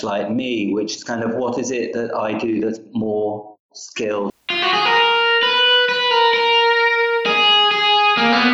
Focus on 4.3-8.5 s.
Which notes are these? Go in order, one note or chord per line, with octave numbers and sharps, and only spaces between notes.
F4
F#4
G#4
A#4
B4
B4
A#4
A#4
G#4
G#4
A#3
B3